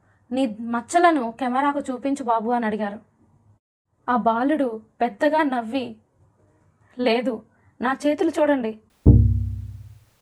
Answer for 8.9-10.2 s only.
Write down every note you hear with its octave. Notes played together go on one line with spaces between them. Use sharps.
C2 G2 A#2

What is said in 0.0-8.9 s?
నీ మచ్చలను కెమెరాకు చూపించు బాబు అని అడిగారు. ఆ బాలుడు పెద్దగా నవ్వి లేదు నా చేతులు చూడండి